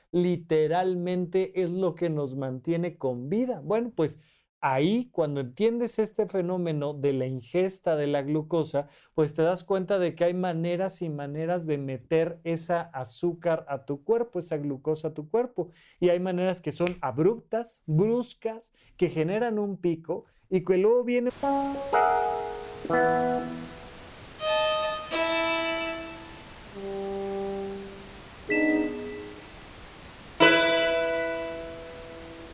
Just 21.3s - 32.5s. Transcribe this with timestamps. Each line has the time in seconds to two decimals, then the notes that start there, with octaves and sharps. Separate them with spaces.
21.43 C#4
21.93 G#4 A#4 E5 F#5
22.90 E3 B3
24.40 D#5 A5
25.11 E4 A5
26.74 G3
28.49 B3 D4 D#4 G#4 B6 E7
30.40 E4 B4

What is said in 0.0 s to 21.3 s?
Literalmente es lo que nos mantiene con vida. Bueno, pues Ahí, cuando entiendes este fenómeno de la ingesta de la glucosa, pues te das cuenta de que hay maneras y maneras de meter esa azúcar a tu cuerpo, esa glucosa a tu cuerpo. Y hay maneras que son abruptas, bruscas, que generan un pico y que luego viene